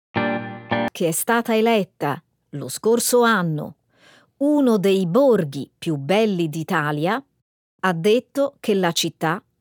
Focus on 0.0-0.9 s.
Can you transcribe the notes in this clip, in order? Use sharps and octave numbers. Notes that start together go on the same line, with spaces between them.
A#2 G3 D4
A#2 G3 D4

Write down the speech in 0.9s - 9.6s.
che è stata eletta lo scorso anno uno dei borghi più belli d'Italia, ha detto che la città